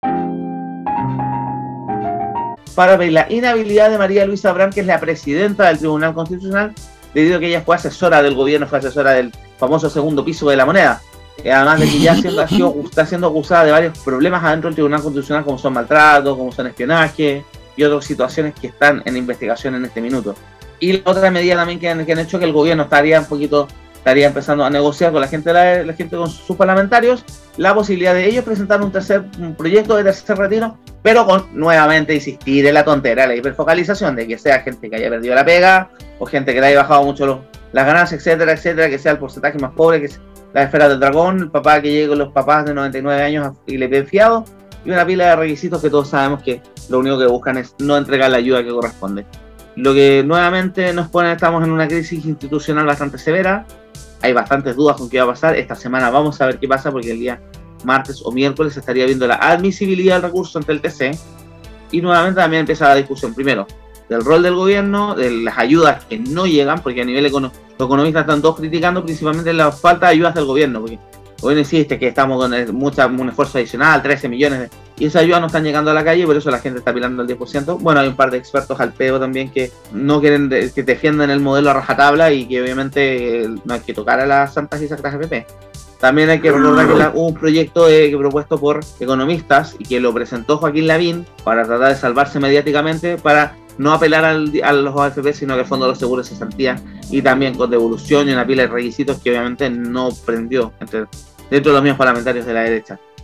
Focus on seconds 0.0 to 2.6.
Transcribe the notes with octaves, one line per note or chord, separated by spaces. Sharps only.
F3 G#3 C4 D#4 G5
G#5
C3 G3 C4 A#5
G#5
A#5
G#5
A#2 G#3 D#4 G5
F5
G5
A#5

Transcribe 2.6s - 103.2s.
para ver la inhabilidad de María Luisa Abraham, que es la presidenta del Tribunal Constitucional, debido a que ella fue asesora del gobierno, fue asesora del famoso segundo piso de la moneda. Eh, además de que ya está siendo acusada de varios problemas adentro del Tribunal Constitucional, como son maltrato, como son espionaje y otras situaciones que están en investigación en este minuto. Y la otra medida también que han, que han hecho que el gobierno estaría un poquito estaría empezando a negociar con la gente, la, la, gente con sus parlamentarios, la posibilidad de ellos presentar un tercer un proyecto de tercer retiro, pero con nuevamente insistir en la tontera, la hiperfocalización de que sea gente que haya perdido la pega, o gente que le haya bajado mucho los, las ganancias, etcétera, etcétera, que sea el porcentaje más pobre, que sea la esfera del dragón, el papá que llegue con los papás de 99 años y le piden fiado, y una pila de requisitos que todos sabemos que lo único que buscan es no entregar la ayuda que corresponde. Lo que nuevamente nos pone, estamos en una crisis institucional bastante severa. Hay bastantes dudas con qué va a pasar. Esta semana vamos a ver qué pasa porque el día martes o miércoles estaría viendo la admisibilidad del recurso ante el TC. Y nuevamente también empieza la discusión, primero, del rol del gobierno, de las ayudas que no llegan, porque a nivel económico los economistas están todos criticando principalmente la falta de ayudas del gobierno, porque Hoy insiste que estamos con mucha, un esfuerzo adicional, 13 millones, y esa ayuda no están llegando a la calle, por eso la gente está pilando el 10%. Bueno, hay un par de expertos al pedo también que no quieren, que defienden el modelo a rajatabla y que obviamente eh, no hay que tocar a las santas y sacras FP. También hay que recordar que hubo un proyecto eh, propuesto por economistas y que lo presentó Joaquín Lavín para tratar de salvarse mediáticamente, para no apelar al, a los AFP, sino que el Fondo de los Seguros se sentía y también con devolución y una pila de requisitos que obviamente no prendió entre, dentro de los mismos parlamentarios de la derecha.